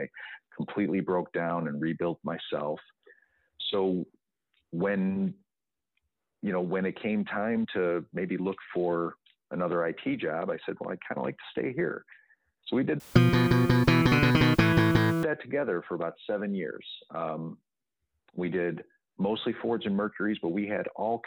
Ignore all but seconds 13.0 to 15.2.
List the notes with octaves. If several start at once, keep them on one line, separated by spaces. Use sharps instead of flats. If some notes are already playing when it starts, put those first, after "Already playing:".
B2 F3
B2
B2
B2
B2 E3
B2
D3
B2
D#3
B2
A2 E3
A2
A2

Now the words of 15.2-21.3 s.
that together for about seven years. Um, we did mostly Fords and Mercuries, but we had all